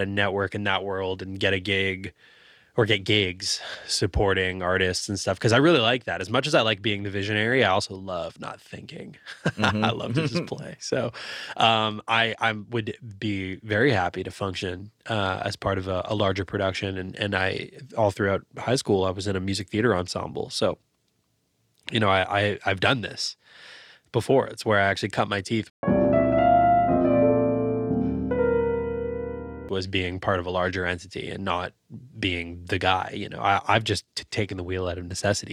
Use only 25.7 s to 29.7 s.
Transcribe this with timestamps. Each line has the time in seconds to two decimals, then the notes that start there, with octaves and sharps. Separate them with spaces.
25.83 C#5
25.87 C2 A#2 G3 C4 D5
26.13 E5
26.32 E5
26.38 F5
26.63 F5
26.88 A#2 F3 G#3 C4 D#5
27.05 D5
27.22 A4
27.89 D#2 D3 G3 C4
28.31 B4
28.38 A#4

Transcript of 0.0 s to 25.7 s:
to network in that world and get a gig or get gigs supporting artists and stuff because I really like that. As much as I like being the visionary, I also love not thinking. I love to just play. So um, I I would be very happy to function uh, as part of a, a larger production and and I all throughout high school I was in a music theater ensemble. So you know I, I I've done this before. It's where I actually cut my teeth